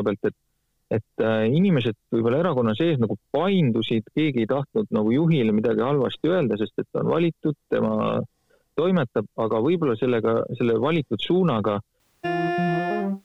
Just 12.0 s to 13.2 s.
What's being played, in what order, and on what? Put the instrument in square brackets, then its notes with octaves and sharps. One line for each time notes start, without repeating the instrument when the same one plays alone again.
[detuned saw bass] E3 [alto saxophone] F4
[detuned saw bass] F3
E3
F3
G#3
G3